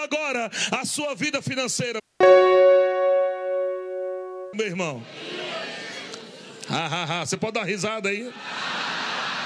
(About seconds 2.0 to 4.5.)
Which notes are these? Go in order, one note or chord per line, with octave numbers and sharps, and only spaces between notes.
F#4 C#5